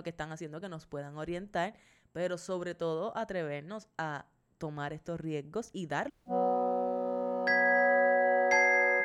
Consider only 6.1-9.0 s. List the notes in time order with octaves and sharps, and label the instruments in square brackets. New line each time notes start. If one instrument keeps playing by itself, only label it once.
[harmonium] F#3 B3
[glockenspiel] G#6 B6
A5 G#6 C7